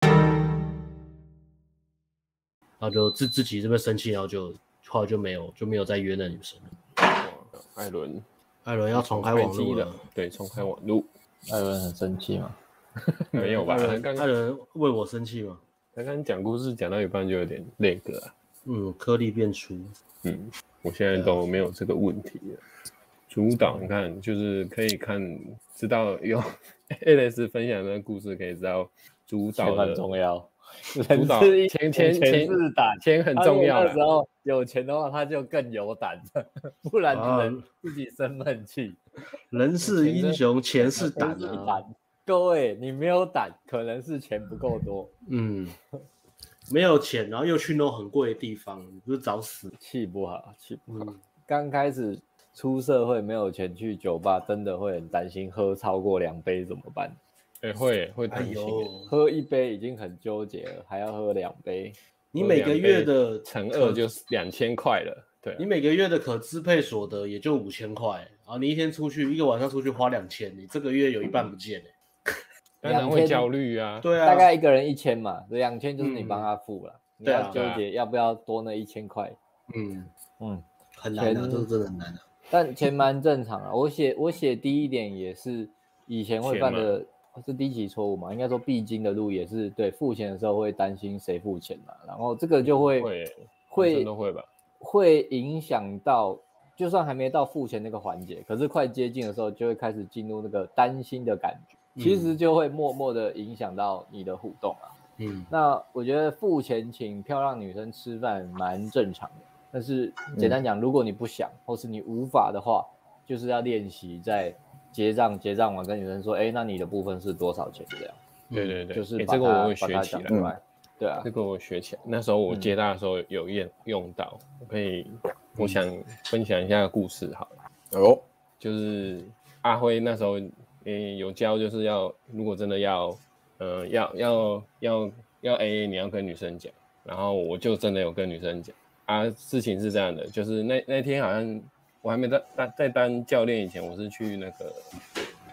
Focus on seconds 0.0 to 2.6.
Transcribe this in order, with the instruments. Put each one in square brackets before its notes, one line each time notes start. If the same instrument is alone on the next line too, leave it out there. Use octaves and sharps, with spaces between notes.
[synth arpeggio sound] C#2 D#3 F#3 G3 A4 A#6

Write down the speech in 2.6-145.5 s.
然后就自自己这边生气，然后就。后来就没有就没有再约那女生了。艾伦，艾伦要重开网路了。对，重开网路。艾伦很生气吗？没有吧？艾伦为我生气吗？他刚刚讲故事讲到一半就有点那个。嗯，颗粒变粗。嗯，我现在都没有这个问题了。主导，你看，就是可以看知道有 Alex 分享的故事，可以知道 主导很重要。主导钱钱钱是胆，钱很重要。那时候有钱的话，他就更有胆，不然只能自己生闷气。人是英雄，钱是胆啊！各位，你没有胆，可能是钱不够多。嗯，没有钱，然后又去那种很贵的地方，你不是找死？气不好，气不好。刚开始出社会，没有钱去酒吧，真的会很担心，喝超过两杯怎么办？欸、会会担心，喝一杯已经很纠结了，还要喝两杯。你每个月的乘二就是两千块了，对、啊。你每个月的可支配所得也就五千块，然后你一天出去一个晚上出去花两千，你这个月有一半不见哎，当然会焦虑啊。对啊，大概一个人一千嘛，两千就是你帮他付了，嗯、你要纠结要不要多那一千块。嗯嗯，很难的，这是真的很难的。但钱蛮正常啊，我写我写低一点也是以前会犯的。是低级错误嘛？应该说必经的路也是对，付钱的时候会担心谁付钱嘛，然后这个就会会会真的会吧，会影响到，就算还没到付钱那个环节，可是快接近的时候就会开始进入那个担心的感觉，其实就会默默的影响到你的互动啊。嗯，那我觉得付钱请漂亮女生吃饭蛮正常的，但是简单讲，如果你不想或是你无法的话，就是要练习在。结账结账完跟女生说，哎，那你的部分是多少钱？这样，对对对，就是这个我会学起来。嗯、对啊，这个我学起来。那时候我接大的时候有用用到，我可以，我想分享一下故事好了。哦，就是阿辉那时候，诶，有教就是要，如果真的要，呃，要要要要 AA，你要跟女生讲。然后我就真的有跟女生讲啊，事情是这样的，就是那那天好像。我还没当当在当教练以前，我是去那个